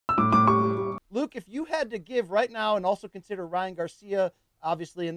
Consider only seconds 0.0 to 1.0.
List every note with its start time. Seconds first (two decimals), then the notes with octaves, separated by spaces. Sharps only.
0.09 E6
0.18 A2 D6
0.32 A2 D6
0.47 G3 C#6
0.62 G3
0.77 G3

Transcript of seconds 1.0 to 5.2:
Luke, if you had to give right now, and also consider Ryan Garcia, obviously, in